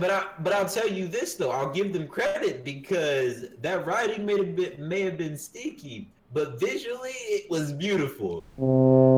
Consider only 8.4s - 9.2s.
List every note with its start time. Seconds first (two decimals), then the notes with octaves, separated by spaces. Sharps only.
8.60 C3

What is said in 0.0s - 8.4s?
but I but I'll tell you this though, I'll give them credit because that writing may have been may have been sticky, but visually it was beautiful.